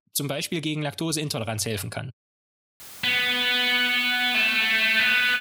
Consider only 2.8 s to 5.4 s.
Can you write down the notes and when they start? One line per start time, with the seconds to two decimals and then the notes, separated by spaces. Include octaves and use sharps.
3.04 B3
4.34 A3
4.99 B3